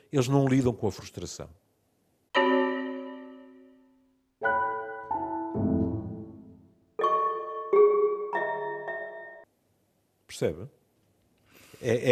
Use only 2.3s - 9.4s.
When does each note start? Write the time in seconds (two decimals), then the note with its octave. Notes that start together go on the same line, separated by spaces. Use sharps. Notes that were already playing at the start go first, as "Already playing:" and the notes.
2.35 C4 F#4 G4 C#5 D5 B5
4.41 A4 C#5 G5 B5 F#6
5.11 E4 A5
5.55 G#1 F2 A2
6.99 A4 D#5 C#6
7.73 G4 G#4
8.33 D#5 E5 A#5
8.88 E5